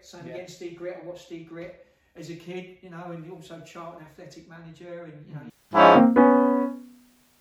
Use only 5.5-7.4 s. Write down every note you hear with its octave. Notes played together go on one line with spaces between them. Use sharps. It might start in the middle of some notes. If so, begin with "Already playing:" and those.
G#2 F3 G#3 C#4 E4
A#3 C4
B3 C#4